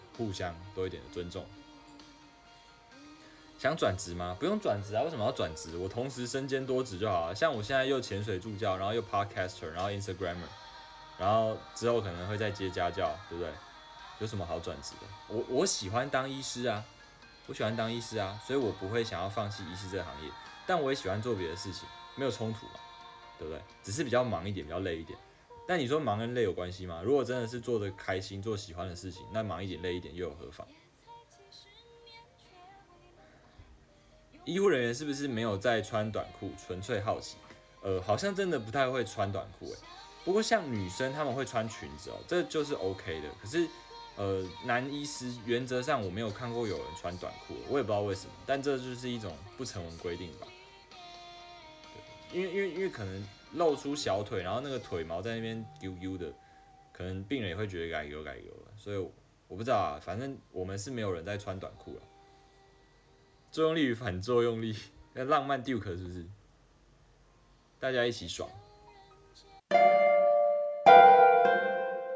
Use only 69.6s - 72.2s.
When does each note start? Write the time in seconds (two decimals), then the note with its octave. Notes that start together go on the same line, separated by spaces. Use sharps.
69.71 D5 F5
70.86 A#4 B4 F5 G5
71.45 C5